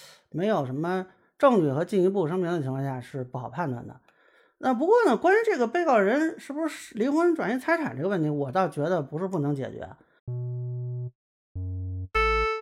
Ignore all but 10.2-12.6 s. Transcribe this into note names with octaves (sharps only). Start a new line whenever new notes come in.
B2
F#2
A1 A4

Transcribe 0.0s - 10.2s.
没有什么证据和进一步声明的情况下，是不好判断的。那不过呢，关于这个被告人是不是离婚转移财产这个问题，我倒觉得不是不能解决。